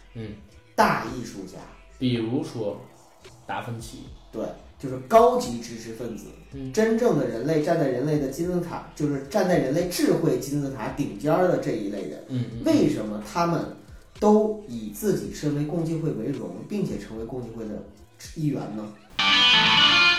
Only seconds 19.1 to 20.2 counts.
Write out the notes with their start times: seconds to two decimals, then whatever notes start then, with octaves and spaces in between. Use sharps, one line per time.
19.20 D4 G5
19.33 B3
19.53 E3 A3
19.66 A2
19.78 D4 F5
19.92 F4